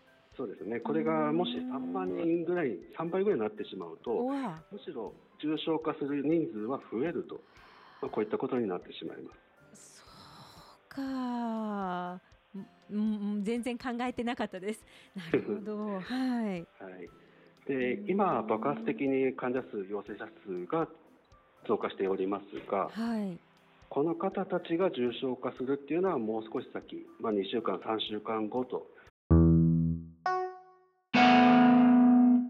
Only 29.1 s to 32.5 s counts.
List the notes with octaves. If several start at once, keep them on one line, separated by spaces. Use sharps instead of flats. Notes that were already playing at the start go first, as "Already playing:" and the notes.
E2
F#4
A3 B3 A4 C5 E5 F#5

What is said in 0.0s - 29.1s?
そうですねこれがもし3万人ぐらい、3倍ぐらいになってしまうと、むしろ重症化する人数は増えると、まあ、こういったことになってしまいます。そうかうん、全然考えてなかったです。なるほど、はい。はい。で、今爆発的に患者数、陽性者数が増加しておりますが、はい。この方たちが重症化するっていうのはもう少し先、まあ、2週間、3週間後と